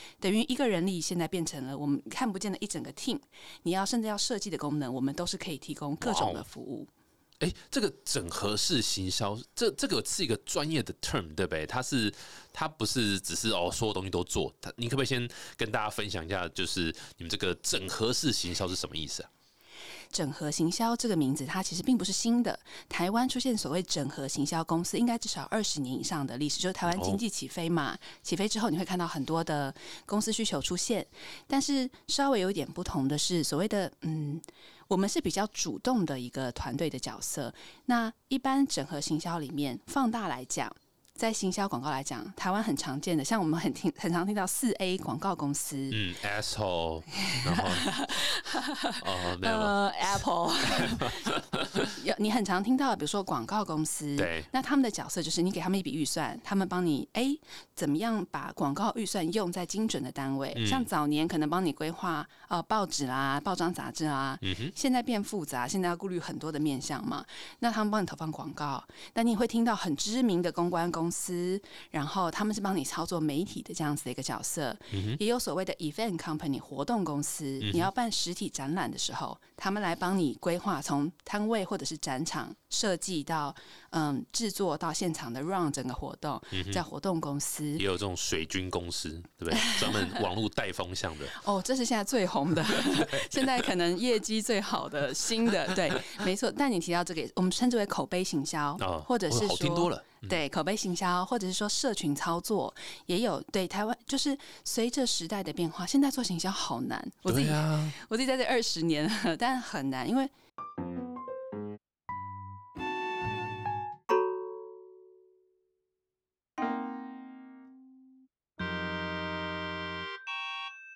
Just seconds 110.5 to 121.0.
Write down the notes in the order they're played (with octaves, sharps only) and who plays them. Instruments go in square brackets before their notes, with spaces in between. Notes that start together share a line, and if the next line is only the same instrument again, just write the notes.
[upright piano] D6
F2
B3
C6
C5
G#2
[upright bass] G2 [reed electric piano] B5
[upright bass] C4 D#4 [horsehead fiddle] F#4 A5
[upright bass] A#1 G#2
[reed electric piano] G#5
[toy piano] F#4 A4 C#5 A#5 B5 C#6
[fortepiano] A#3 D#4 [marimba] C4 F#5 G5
[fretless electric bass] F2 F#3 [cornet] D#4 [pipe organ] G4 A#4 C6 [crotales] G6
[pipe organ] G5 A#5 C#6 [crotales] E7